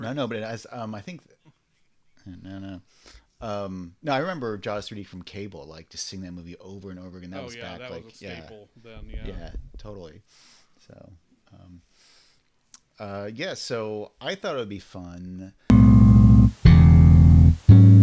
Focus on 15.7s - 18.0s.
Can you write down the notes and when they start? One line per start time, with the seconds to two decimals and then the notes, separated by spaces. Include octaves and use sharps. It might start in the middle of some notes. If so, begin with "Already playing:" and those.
Already playing: B1 A2 G#3 B3
16.65 E1 E2 C#3
17.69 G#2 F#3 C#4